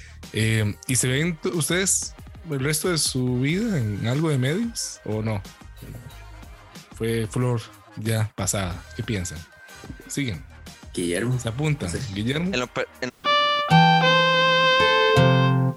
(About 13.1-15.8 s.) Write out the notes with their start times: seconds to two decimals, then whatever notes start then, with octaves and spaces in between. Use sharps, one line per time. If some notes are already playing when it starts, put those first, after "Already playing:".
13.25 D5
13.70 E3 G5 A5
14.03 C5
14.80 A4
15.16 C3 F3